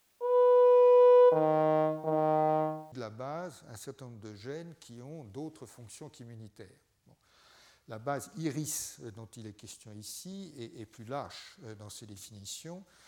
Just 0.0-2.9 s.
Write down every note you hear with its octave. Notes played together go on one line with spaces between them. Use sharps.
B4
D#3
D#3